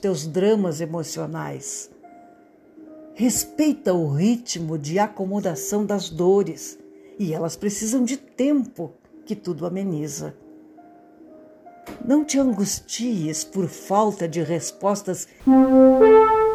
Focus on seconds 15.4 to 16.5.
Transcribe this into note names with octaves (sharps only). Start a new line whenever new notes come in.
C4
A4